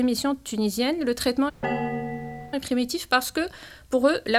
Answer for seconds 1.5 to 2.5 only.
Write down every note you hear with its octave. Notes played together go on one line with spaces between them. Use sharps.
D3 A#3 A#4 F#5 B6